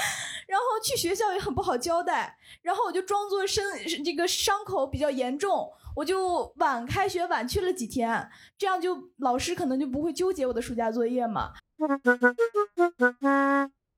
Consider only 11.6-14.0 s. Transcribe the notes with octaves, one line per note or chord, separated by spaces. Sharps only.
D#4
C#4
B3
B3
A#4
G#4
F4
B3
C#4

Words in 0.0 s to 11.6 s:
然后去学校也很不好交代，然后我就装作身这个伤口比较严重，我就晚开学晚去了几天，这样就老师可能就不会纠结我的暑假作业嘛。